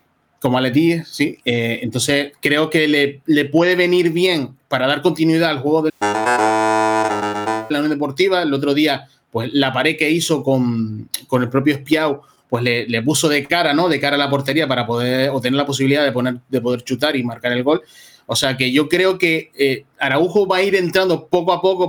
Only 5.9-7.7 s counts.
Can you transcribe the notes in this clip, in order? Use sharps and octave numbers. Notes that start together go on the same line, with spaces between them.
G#2
A2
B2
A2
A2
G#2
G#2
G#2
A2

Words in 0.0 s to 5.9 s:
como Ale sí. Eh, entonces creo que le, le, puede venir bien para dar continuidad al juego de